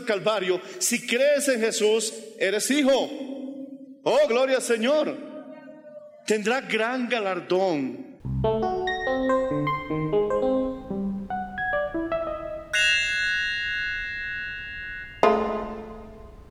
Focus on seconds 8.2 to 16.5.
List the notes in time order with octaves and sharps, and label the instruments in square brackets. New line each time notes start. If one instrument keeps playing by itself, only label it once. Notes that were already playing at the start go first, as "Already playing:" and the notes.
[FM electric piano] C2
A3
F#4
A#6
C4
C5
D3
C6
D#3
G#3
C5
C4
[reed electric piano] G3
F#5
G#6
D5
E4
E5
D#5
[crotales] F#6 G#6 A#6 C7 E7 F7
[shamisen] G#3 A3 F4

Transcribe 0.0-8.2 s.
Calvario, si crees en Jesús, eres hijo. Oh, gloria al Señor. Tendrá gran galardón.